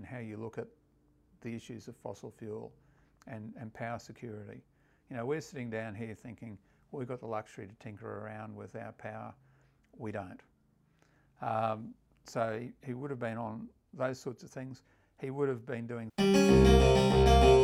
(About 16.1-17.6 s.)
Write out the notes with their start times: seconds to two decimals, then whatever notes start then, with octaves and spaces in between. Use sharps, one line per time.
16.19 G3
16.34 C#4
16.49 C2
16.65 A#3
16.80 C3
16.95 G3
17.11 C2
17.26 A#3
17.42 C3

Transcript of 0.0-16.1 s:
how you look at the issues of fossil fuel and, and power security. You know, we're sitting down here thinking, well, we've got the luxury to tinker around with our power. We don't. Um, so he, he would have been on those sorts of things. He would have been doing